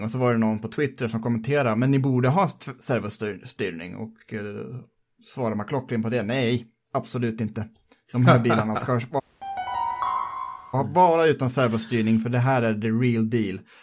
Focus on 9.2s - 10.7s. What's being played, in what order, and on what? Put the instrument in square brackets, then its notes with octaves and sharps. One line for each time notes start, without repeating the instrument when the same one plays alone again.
[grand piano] G5
F#5
B5
A#5
B5
C#6
C6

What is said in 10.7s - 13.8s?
vara utan servostyrning, för det här är the real deal.